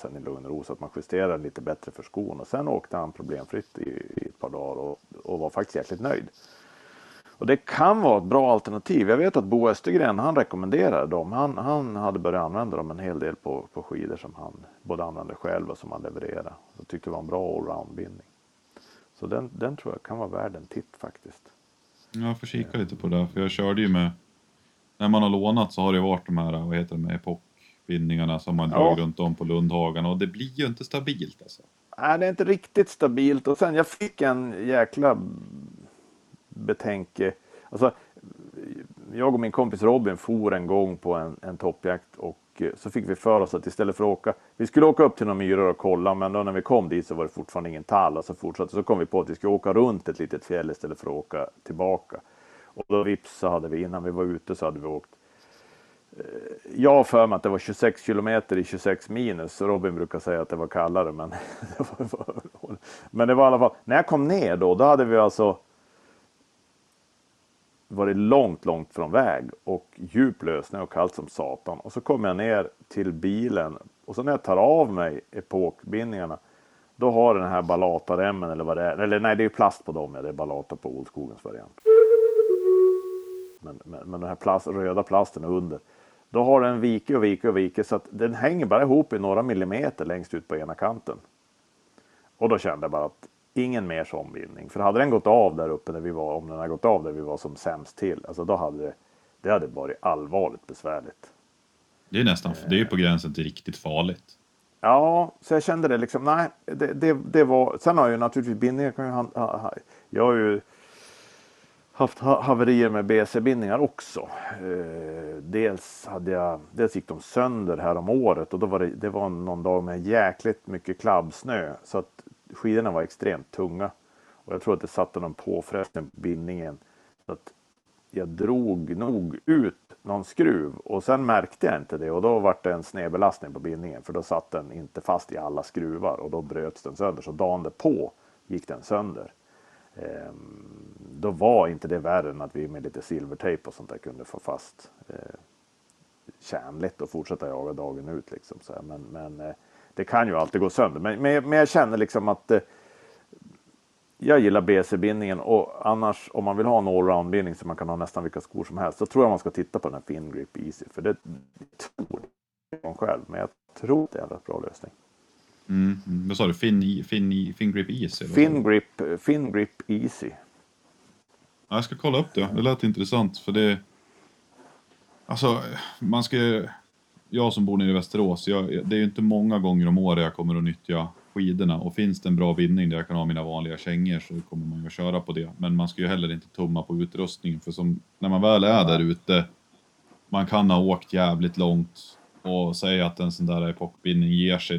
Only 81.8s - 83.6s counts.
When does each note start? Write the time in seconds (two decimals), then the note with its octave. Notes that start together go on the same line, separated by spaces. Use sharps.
81.86 A4
81.97 A#4
82.09 A#4
82.23 A#4
82.36 A4
82.49 F#4
82.62 F#4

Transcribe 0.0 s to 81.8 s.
sen i lugn och ro. Så att man justerade lite bättre för skon. Och sen åkte han problemfritt i, i ett par dagar och, och var faktiskt jäkligt nöjd. Och det kan vara ett bra alternativ. Jag vet att Bo Östergren han rekommenderade dem. Han, han hade börjat använda dem en hel del på, på skidor som han både använde själv och som han levererade. Och tyckte det var en bra allround-bindning. Så den, den tror jag kan vara värd en titt faktiskt. Jag får kika lite på det, för jag körde ju med... När man har lånat så har det varit de här, vad heter det, epokbindningarna som man ja. runt om på Lundhagen och det blir ju inte stabilt alltså. Nej, det är inte riktigt stabilt och sen jag fick en jäkla betänke. Alltså, jag och min kompis Robin for en gång på en, en toppjakt och Eh, så fick vi för oss att istället för att åka, vi skulle åka upp till några myror och kolla men då när vi kom dit så var det fortfarande ingen tall och så fortsatte så kom vi på att vi skulle åka runt ett litet fjäll istället för att åka tillbaka. Och då vips så hade vi innan vi var ute så hade vi åkt eh, jag har för mig att det var 26 kilometer i 26 minus. Robin brukar säga att det var kallare. Men det var, men det var i alla fall. När jag kom ner då, då hade vi alltså varit långt, långt från väg och djup lösning och kallt som satan. Och så kommer jag ner till bilen och så när jag tar av mig epokbindningarna då har den här Balata-remmen eller vad det är. Eller nej, det är plast på dem. Ja, det är Balata på Oldskogens variant.